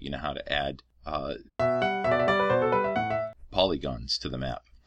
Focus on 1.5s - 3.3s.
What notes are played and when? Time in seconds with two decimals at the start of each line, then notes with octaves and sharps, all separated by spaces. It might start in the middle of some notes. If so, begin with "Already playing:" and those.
1.59 B2 E5
1.82 G3 F#5
2.04 B2 E5
2.11 D5
2.20 E5
2.27 G3 D5
2.40 B4
2.50 B2 C5
2.62 A4
2.72 G3 B4
2.84 E5
2.96 A2 F#5
3.10 E5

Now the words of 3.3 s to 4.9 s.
polygons to the map.